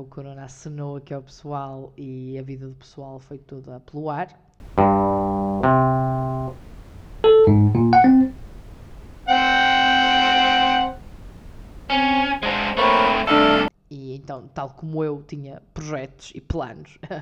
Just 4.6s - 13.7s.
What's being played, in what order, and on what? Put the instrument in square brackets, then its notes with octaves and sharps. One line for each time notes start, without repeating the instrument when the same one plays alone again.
[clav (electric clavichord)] G2
C3
[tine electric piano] A4
G#2
A#2
F#5
C4
[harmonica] C4 F#5 G5
[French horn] C4 [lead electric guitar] C#4
[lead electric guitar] G#3 D4 [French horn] C5
[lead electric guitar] A3 C4 [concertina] A#3 B4 C#5
[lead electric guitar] C2 A4 [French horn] A3 [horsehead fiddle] D4 [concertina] E5 F5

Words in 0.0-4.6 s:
O corona acenou aqui ao pessoal e a vida do pessoal foi toda pelo ar.